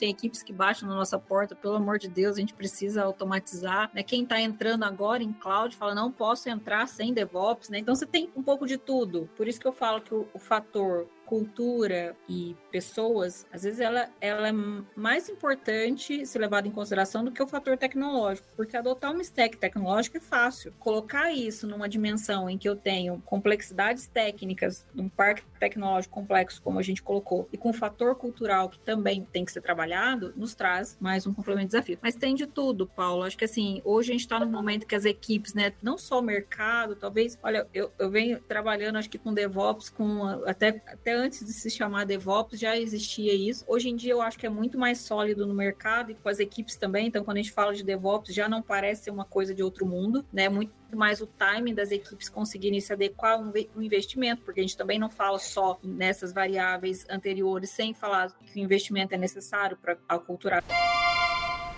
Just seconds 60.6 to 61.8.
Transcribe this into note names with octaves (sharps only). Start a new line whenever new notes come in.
F5 C6 D6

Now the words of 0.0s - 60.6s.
Tem equipes que baixam na nossa porta, pelo amor de Deus, a gente precisa automatizar, né? Quem está entrando agora em cloud fala, não posso entrar sem DevOps, né? Então você tem um pouco de tudo. Por isso que eu falo que o, o fator cultura e pessoas, às vezes ela, ela é mais importante ser levada em consideração do que o fator tecnológico, porque adotar uma stack tecnológica é fácil. Colocar isso numa dimensão em que eu tenho complexidades técnicas, um parque tecnológico complexo, como a gente colocou, e com fator cultural que também tem que ser trabalhado, nos traz mais um complemento de desafio. Mas tem de tudo, Paulo. Acho que assim, hoje a gente está no momento que as equipes, né, não só o mercado, talvez, olha, eu, eu venho trabalhando, acho que com DevOps, com até, até antes de se chamar DevOps já existia isso. Hoje em dia eu acho que é muito mais sólido no mercado e com as equipes também. Então, quando a gente fala de DevOps, já não parece ser uma coisa de outro mundo, né? Muito mais o timing das equipes conseguirem se adequar ao investimento, porque a gente também não fala só nessas variáveis anteriores, sem falar que o investimento é necessário para aculturar